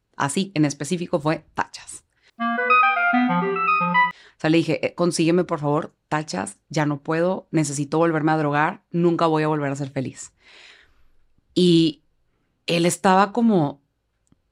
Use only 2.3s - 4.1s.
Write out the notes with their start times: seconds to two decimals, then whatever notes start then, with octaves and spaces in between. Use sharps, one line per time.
2.40 A#3
2.58 B4
2.70 D#6
2.83 G5
2.96 F5
3.13 B3
3.29 F3
3.42 G4
3.55 E6
3.67 D#6
3.80 F3
3.94 B5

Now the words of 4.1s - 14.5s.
O sea, le dije, eh, consígueme por favor tachas, ya no puedo, necesito volverme a drogar, nunca voy a volver a ser feliz. Y él estaba como,